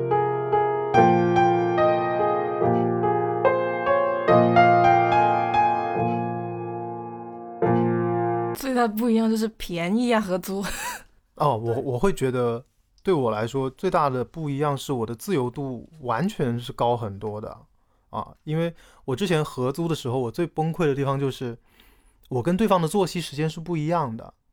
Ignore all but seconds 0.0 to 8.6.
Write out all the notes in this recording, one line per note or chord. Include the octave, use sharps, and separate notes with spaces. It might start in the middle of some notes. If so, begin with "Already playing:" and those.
Already playing: C3 F3 A#4
G#4
G#4
A#2 F3 G5
G5
D#5
G#4
A#2 F3 G4
G#4
C5
C#5
A#2 F3 D#5
F5
G5
G#5
G#5
A#2 F3
A#2 F3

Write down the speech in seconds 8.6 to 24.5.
最大的不一样就是便宜啊，合租。哦，我我会觉得，对我来说最大的不一样是我的自由度完全是高很多的啊，因为我之前合租的时候，我最崩溃的地方就是我跟对方的作息时间是不一样的，